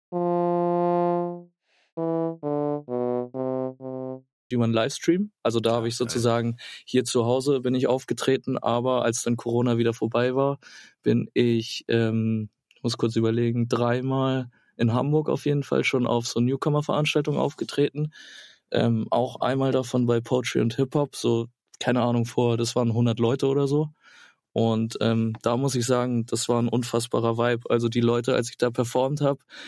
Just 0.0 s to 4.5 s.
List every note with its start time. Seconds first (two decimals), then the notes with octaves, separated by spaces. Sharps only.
0.14 F3
1.97 E3
2.43 D3
2.89 B2
3.35 C3
3.81 C3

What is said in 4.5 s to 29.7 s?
über einen Livestream. Also da habe ich sozusagen hier zu Hause bin ich aufgetreten, aber als dann Corona wieder vorbei war, bin ich, ähm, muss kurz überlegen, dreimal in Hamburg auf jeden Fall schon auf so Newcomer-Veranstaltungen aufgetreten. Ähm, auch einmal davon bei Poetry und Hip Hop, so keine Ahnung vor, das waren 100 Leute oder so. Und ähm, da muss ich sagen, das war ein unfassbarer Vibe. Also die Leute, als ich da performt habe,